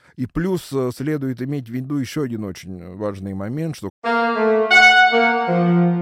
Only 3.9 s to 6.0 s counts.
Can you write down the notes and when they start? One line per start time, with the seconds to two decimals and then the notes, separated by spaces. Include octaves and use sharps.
4.05 A#3
4.35 A3
4.71 F#5
5.12 A#3
5.47 F3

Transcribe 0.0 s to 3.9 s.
И плюс э, следует иметь в виду еще один очень важный момент, что